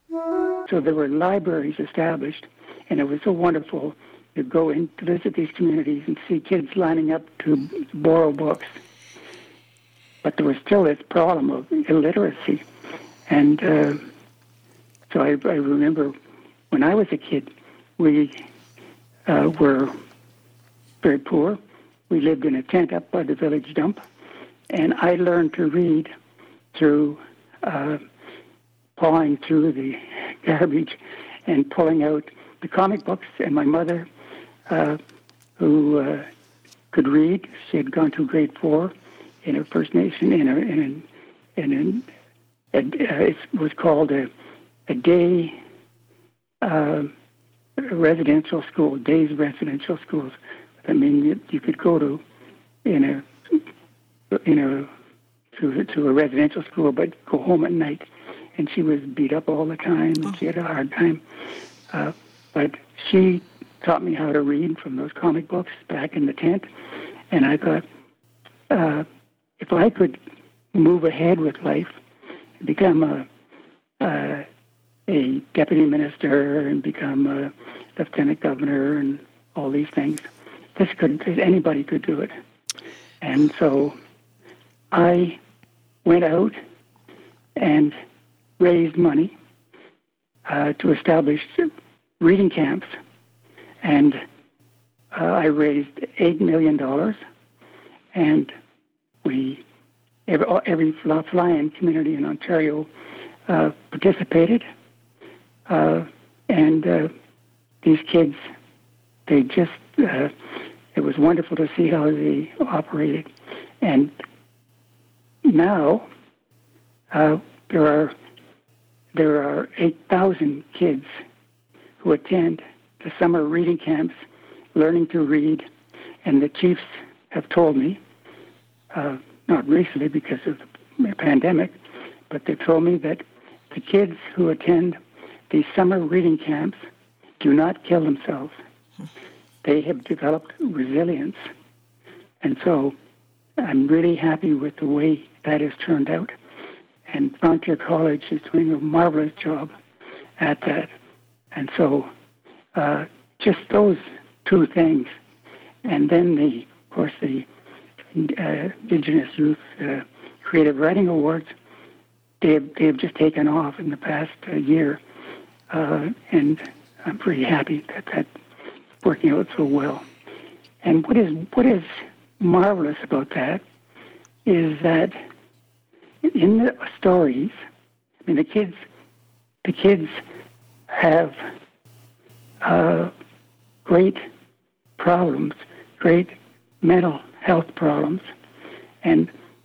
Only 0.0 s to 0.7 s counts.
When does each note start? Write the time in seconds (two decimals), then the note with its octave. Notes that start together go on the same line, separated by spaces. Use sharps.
0.10 E4
0.32 F#4